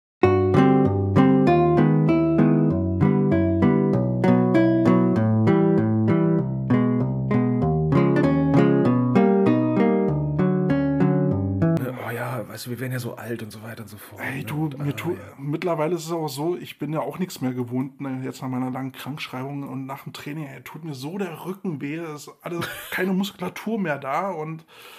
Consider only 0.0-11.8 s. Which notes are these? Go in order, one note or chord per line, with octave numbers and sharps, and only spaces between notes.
G2 F#4
D3 G3 C4
G2
D3 G3 C4
D#2 F4
D#3 G#3 B3
D#2 E4
D#3 G#3 B3
F#2
D3 G3 B3
F#2 E4
D3 G3 B3
B1
B2 F#3
B1 E4
B2 F#3
A2
E3 G3
A2
E3 G3
C2
B2 G#3
C2
B2 G#3
D#2
C#3 F3 G#3
D4
D#2 C#4
C#3 F3 G#3
B2
G3 A#3
B2 D#4
G3 A#3
D2
D3 F#3
D2 C#4
D3 F#3
G2
E3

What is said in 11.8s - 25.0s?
ne? Oh ja, weißt du, wir werden ja so alt und so weiter und so fort. Ey, ne? du, Und, mir ah, tu, ja. mittlerweile ist es auch so, ich bin ja auch nichts mehr gewohnt, ne, jetzt nach meiner langen Krankschreibung und nach dem Training, ey, tut mir so der Rücken weh, es ist alles, keine Muskulatur mehr da und